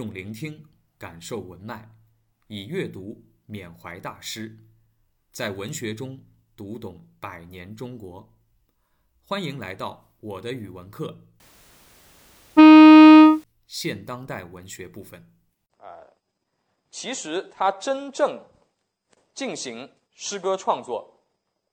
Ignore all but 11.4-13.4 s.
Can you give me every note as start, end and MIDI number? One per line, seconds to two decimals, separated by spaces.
12.58 13.32 63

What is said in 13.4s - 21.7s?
现当代文学部分。呃，其实他真正进行诗歌创作，